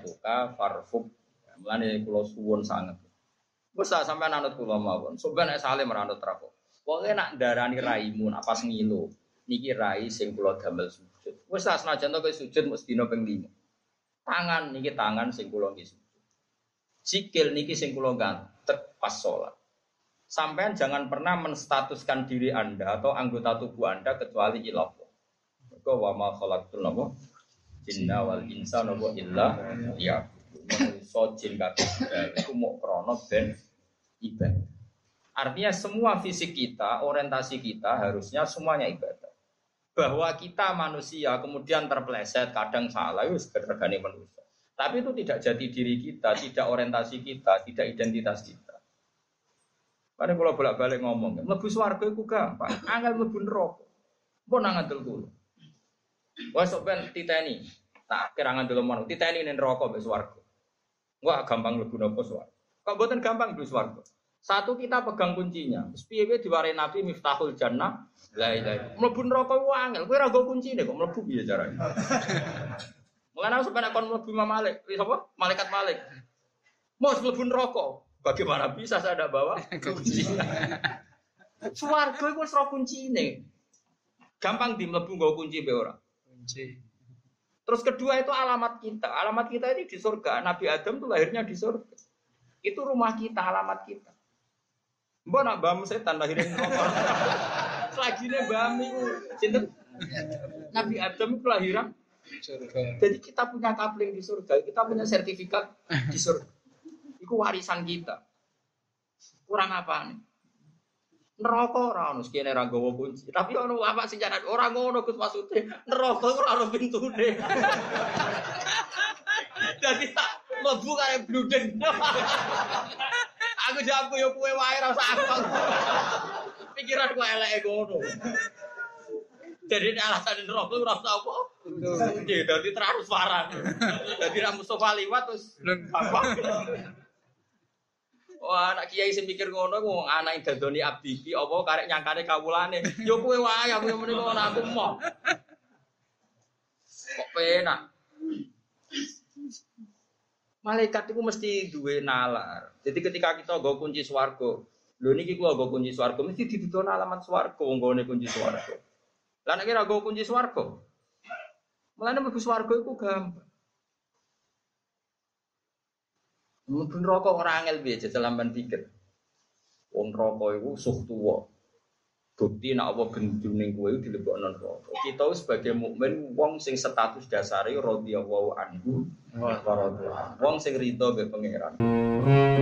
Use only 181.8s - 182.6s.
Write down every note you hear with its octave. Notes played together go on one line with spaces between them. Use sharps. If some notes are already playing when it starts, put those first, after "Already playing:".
Already playing: A#2
C#3